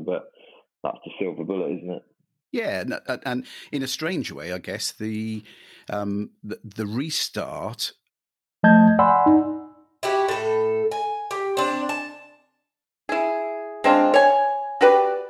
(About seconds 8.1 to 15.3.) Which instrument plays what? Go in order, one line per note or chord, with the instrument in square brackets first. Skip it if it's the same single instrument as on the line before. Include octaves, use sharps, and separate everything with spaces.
[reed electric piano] F3 A3 D#5 A5 G6 G#6
D5 F#5 G#5 B5 C6 E6
D#4
[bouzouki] E4 F#4 G4
A2 A4
G#5
G4
C4 D4
A5
[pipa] E4 G#4
G#3 C4 D4 F4
C#5 G#5
F#4 G4 B4 D5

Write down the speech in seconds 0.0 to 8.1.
But that's the silver bullet, isn't it? Yeah, and and in a strange way, I guess the um, the, the, restart